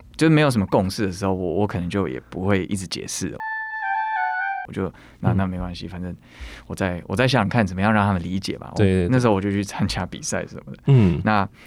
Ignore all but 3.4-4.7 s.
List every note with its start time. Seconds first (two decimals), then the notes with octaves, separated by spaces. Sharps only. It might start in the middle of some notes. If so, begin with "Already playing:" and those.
Already playing: A5
3.72 A5
3.83 G5
3.95 A5
4.16 F#5
4.40 G5